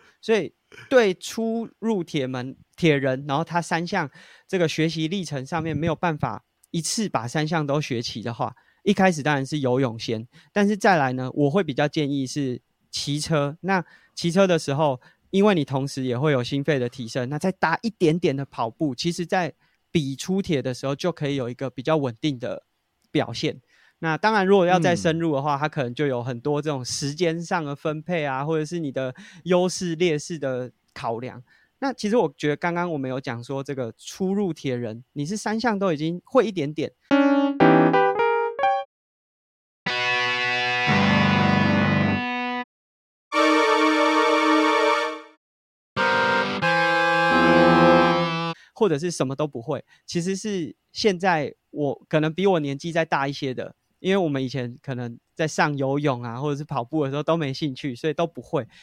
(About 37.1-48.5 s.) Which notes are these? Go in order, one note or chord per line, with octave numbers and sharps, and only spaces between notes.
C#4 D4
E3 B3 C#4 D#4 G4
G4 B4
G#4 A#4
C#5 G5
B3 F#4
D2 G2
D#4 A4 A#4 D5 C#6 D6
G3 B3 A#4 C5
E3 C5 G#5
E2 F3 C4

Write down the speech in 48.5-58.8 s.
或者是什么都不会，其实是现在我可能比我年纪再大一些的，因为我们以前可能在上游泳啊，或者是跑步的时候都没兴趣，所以都不会。